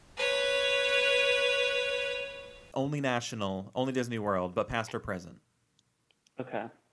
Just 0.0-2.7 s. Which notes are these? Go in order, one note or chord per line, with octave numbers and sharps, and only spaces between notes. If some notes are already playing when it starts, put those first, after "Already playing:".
B4 C#5